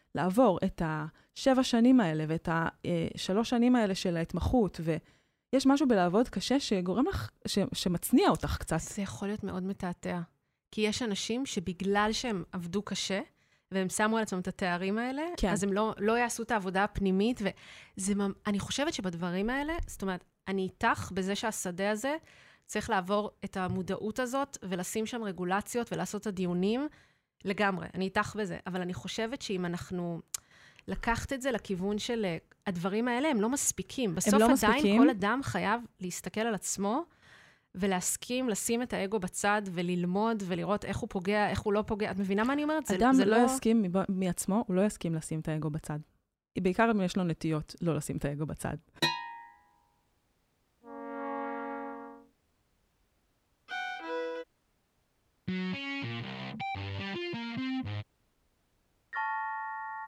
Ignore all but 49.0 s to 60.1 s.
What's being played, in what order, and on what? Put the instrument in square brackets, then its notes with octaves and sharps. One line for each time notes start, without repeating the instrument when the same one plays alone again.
[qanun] G#5 A#5 B5
[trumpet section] A#3 C#4
[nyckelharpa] F#5 G5
E4 B4
[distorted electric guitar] F#3
C#4
A#2
C2
G5
G2
G3
F4
A#3
C4
G#2
[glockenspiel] A5 C#6 F6 A6 A#6